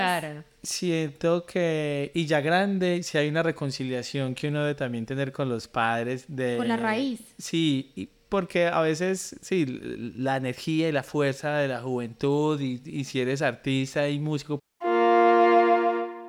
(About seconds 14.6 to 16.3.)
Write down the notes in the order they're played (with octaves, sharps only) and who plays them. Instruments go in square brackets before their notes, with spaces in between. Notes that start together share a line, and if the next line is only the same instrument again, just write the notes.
[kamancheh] A#3 F4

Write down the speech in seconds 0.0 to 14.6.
Claro. Siento que, y ya grande, si hay una reconciliación que uno debe también tener con los padres de... Con la raíz. Sí, y porque a veces, sí, la energía y la fuerza de la juventud, y, y si eres artista y músico,